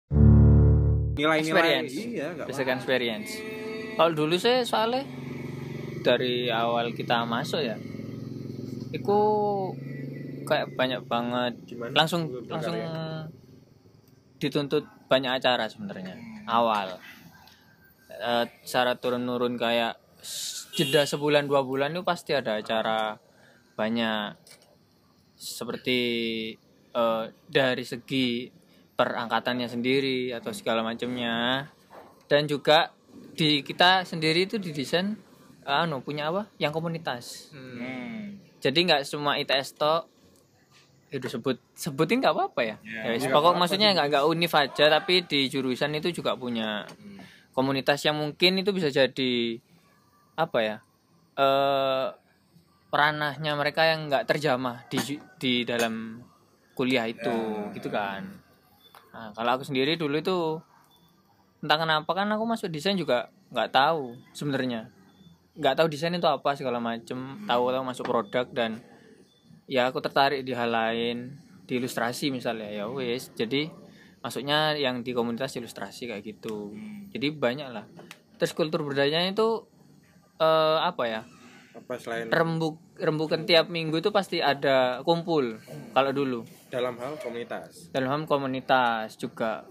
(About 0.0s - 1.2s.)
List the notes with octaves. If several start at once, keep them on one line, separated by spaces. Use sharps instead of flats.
D2 A2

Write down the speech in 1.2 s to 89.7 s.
nilai-nilai experience. Iya, nggak berdasarkan experience. Kalau dulu saya soalnya dari awal kita masuk ya, itu kayak banyak banget Gimana? langsung langsung berkarya. dituntut banyak acara sebenarnya awal Eh, cara turun-nurun kayak jeda sebulan dua bulan itu pasti ada acara banyak seperti eh, dari segi perangkatannya sendiri atau segala macamnya dan juga di kita sendiri itu didesain eh, anu punya apa? Yang komunitas. Jadi nggak semua ITS tok. Itu sebut sebutin nggak apa-apa ya, ya wis, pokok maksudnya nggak nggak univ aja tapi di jurusan itu juga punya. Komunitas yang mungkin itu bisa jadi apa ya eh ranahnya mereka yang nggak terjamah di di dalam kuliah itu gitu kan. Nah, kalau aku sendiri dulu itu entah kenapa kan aku masuk desain juga nggak tahu sebenarnya nggak tahu desain itu apa segala macem. Tahu tahu masuk produk dan ya aku tertarik di hal lain di ilustrasi misalnya. Ya wes jadi masuknya yang di komunitas ilustrasi kayak gitu. Jadi banyak lah. Terus kultur budayanya itu eh, apa ya? Apa selain rembuk rembukan tiap minggu itu pasti ada kumpul kalau dulu. Dalam hal komunitas? dalam hal komunitas juga.